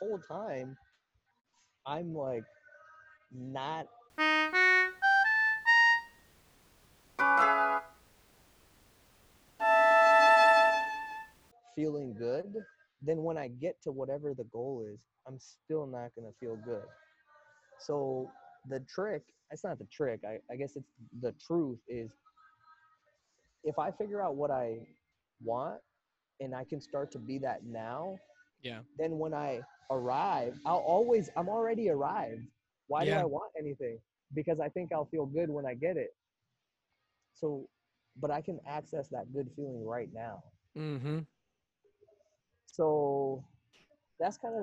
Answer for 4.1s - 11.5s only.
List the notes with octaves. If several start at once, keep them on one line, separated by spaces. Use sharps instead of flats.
D#4
F#4
G5
A5
A#5
C#4 B4 D6
G#4 B4 E5 F5
E5 A5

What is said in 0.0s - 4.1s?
whole time i'm like not